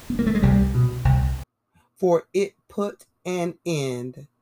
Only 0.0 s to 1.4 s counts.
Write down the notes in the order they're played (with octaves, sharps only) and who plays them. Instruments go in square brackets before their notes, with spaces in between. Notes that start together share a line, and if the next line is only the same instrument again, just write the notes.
[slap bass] B3
A#3
A3
G#3
C2 G3
B2
C2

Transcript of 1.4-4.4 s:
for it put an end